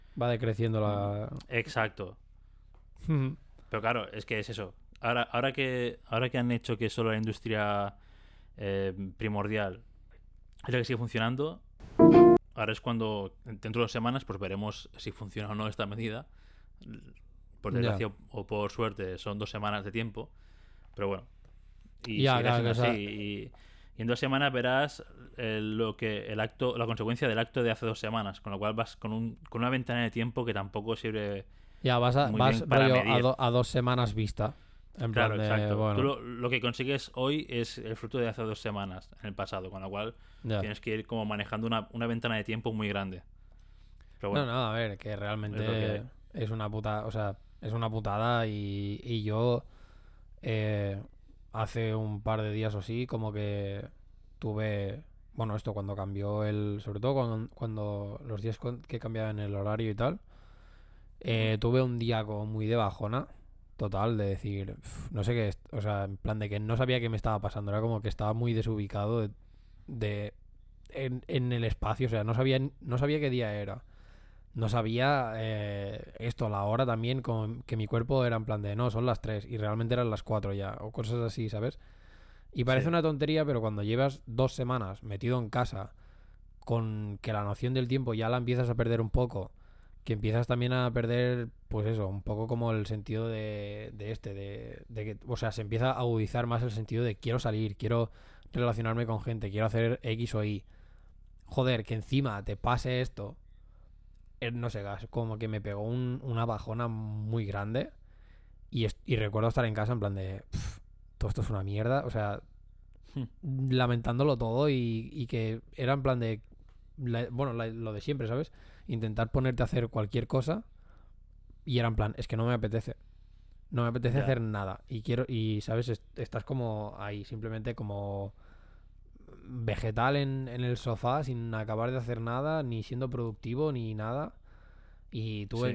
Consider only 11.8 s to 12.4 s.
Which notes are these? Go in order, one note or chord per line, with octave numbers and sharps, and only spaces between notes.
D3 F3 A#3 E4
F4